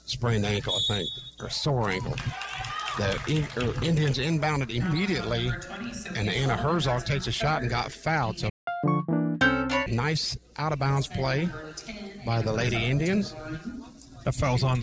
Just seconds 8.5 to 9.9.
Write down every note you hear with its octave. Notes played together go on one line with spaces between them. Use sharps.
F5
D3 F3 C#6
E3 A#3 D4
C2 C4 C#4 A4 G6
D4 C#5 B5